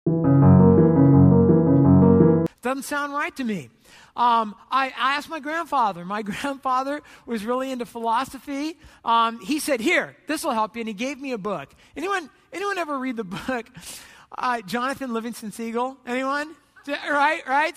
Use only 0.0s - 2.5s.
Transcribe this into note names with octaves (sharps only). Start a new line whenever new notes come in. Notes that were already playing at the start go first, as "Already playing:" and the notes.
E3
C#3
F#2
A#3
E3
C#3
F#2
A#3
E3
C#3
F#2
A#3
E3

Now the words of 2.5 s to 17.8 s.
doesn't sound right to me. Um, I, I, asked my grandfather. My grandfather was really into philosophy. Um, he said, here, this will help you, and he gave me a book. Anyone, anyone ever read the book, uh, Jonathan Livingston Seagull? Anyone? Right, right?